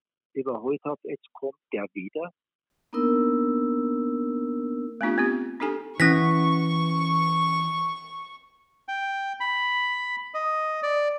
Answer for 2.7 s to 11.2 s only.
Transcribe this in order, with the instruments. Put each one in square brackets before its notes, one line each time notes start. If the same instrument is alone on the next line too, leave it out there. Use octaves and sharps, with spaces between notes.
[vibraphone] A#3 B3 D4 D#4 A#4 E6
[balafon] A3 B3 C4 D4 F4 G4
B3 C4 G4
D4 D#4 G4 A4 G#5
[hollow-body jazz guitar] E3 [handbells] C#4 A#6 B6 [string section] C#6
[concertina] G5
B5
D#5
D5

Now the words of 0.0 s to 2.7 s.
überholt hat, jetzt kommt der wieder.